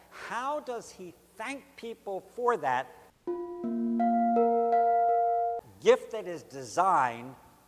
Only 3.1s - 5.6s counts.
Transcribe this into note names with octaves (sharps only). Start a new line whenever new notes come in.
F4
A#3
F5
A#4
F5
A#4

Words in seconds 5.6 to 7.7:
gift that is designed